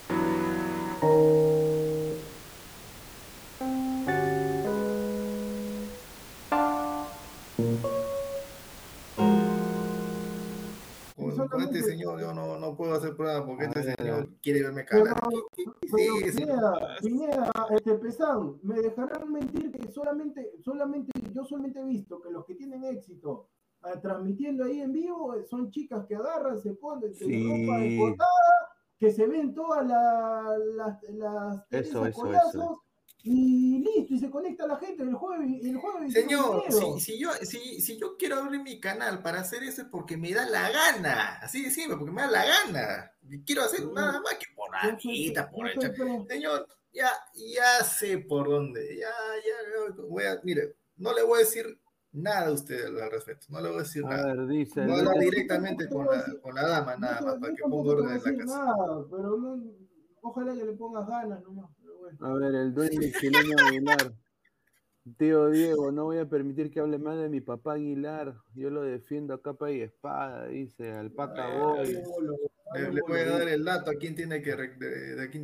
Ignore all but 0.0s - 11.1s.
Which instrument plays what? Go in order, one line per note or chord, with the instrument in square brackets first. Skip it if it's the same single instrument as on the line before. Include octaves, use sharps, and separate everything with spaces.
[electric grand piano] G2 E3 F#3 B3 E4
[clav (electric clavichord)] D#3 C#4 A#5
[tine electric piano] C4
G1 C#4 F#4 G4 F#5 A6
G#3 B4
[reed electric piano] D4 F5 F#5 A5 C6 D6
A#2
C#5
[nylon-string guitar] F3 G#3 F#4 A#4 C5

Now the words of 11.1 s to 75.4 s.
Con, con este señor yo no, no puedo hacer prueba porque A este ver. señor quiere verme Pero, cara. pero Sí, sí. Pineda, Pineda, este Pesán, me dejarán mentir que solamente, solamente, yo solamente he visto que los que tienen éxito ah, transmitiendo ahí en vivo eh, son chicas que agarran, se ponen se Sí. ropa escotada, que se ven todas la- las, las Eso, eso, y listo, y se conecta la gente el jueves, el jueves Señor, 21 de si, si yo, si, si yo quiero abrir mi canal para hacer eso es porque me da la gana. Así de simple, porque me da la gana. Y quiero hacer nada más que por ahorita, por Señor, ya, ya sé por dónde. Ya, ya, voy a, mire, no le voy a decir nada a usted al respecto. No le voy a decir A nada. ver, dice. El- hablar no, directamente con la, con la dama, nada más, para que ponga orden en la casa. nada, pero no, ojalá que le pongas ganas nomás. Pero bueno. A ver, el dueño chileno Aguilar. Tío Diego, no voy a permitir que hable mal de mi papá Aguilar. Yo lo defiendo a capa y espada, dice Alpaca Boy. Le, le voy a dar el dato a quién tiene que, re- de, de quién